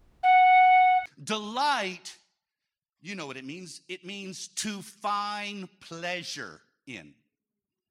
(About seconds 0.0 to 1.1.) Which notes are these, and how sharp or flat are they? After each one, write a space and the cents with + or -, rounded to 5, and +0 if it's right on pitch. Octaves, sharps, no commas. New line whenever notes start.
F#5 -5